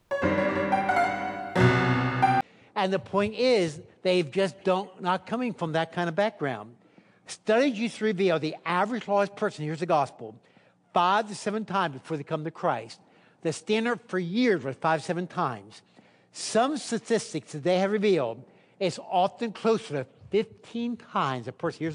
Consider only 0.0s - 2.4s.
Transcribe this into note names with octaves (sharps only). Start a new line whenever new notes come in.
C#5
G#1 G2 D#3 G3 C5
C#5
D5
C#5
G5
F#5
F5
F#5
C2 B2 F#3
G5